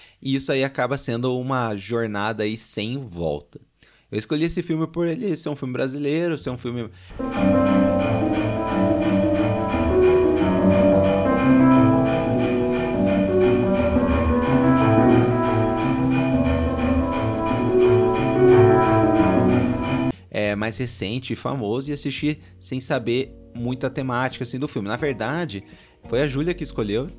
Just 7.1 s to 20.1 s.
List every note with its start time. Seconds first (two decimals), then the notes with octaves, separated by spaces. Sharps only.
7.19 C4
7.37 G2
7.53 C4
7.70 G2
7.88 C4
8.04 A2
8.21 D#4
8.38 A2
8.56 E4
8.71 G2
8.89 D#4
9.05 G2
9.23 D#4
9.39 A2
9.56 E4
9.73 E2
9.90 F#4
10.08 E3
10.23 D#4
10.41 F#2
10.58 G2
10.74 G2
10.92 E3
11.08 E3
11.25 C4
11.43 C3
11.59 E4
11.76 A2
11.93 E3
12.11 E3
12.26 B2
12.44 B2
12.61 E3
12.77 E3
12.94 G2
13.11 G2
13.29 F#4
13.46 B2
13.63 G3
13.79 E2
13.95 E2
14.13 E2
14.29 B3
14.47 C3
14.63 E4
14.81 A2
14.97 B2
15.15 B2
15.31 E4
15.48 A2
15.65 E4
15.82 C3
15.99 E3
16.16 E3
16.33 E2
16.49 E2
16.66 C4
16.83 E2
17.00 E4
17.17 A2
17.33 E4
17.50 B2
17.68 F#4
17.85 A2
18.01 E4
18.18 C3
18.35 F#4
18.53 A2
18.69 E4
18.86 A2
19.03 D#4
19.19 F#2
19.37 B2
19.54 B2
19.71 E4
19.87 C3